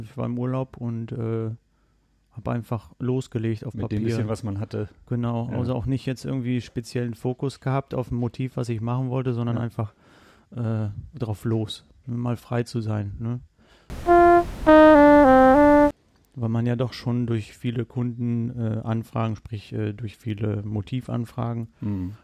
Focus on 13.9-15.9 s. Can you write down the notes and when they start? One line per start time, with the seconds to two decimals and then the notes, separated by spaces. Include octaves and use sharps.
14.08 F4
14.67 D#4
14.95 D4
15.25 C4
15.55 D4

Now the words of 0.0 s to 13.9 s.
Ich war im Urlaub und äh, habe einfach losgelegt auf Mit Papier. dem bisschen, was man hatte. genau, Ja. also auch nicht jetzt irgendwie speziellen Fokus gehabt auf ein Motiv, was ich machen wollte, sondern Ja. einfach äh, drauf los, mal frei zu sein. Ne?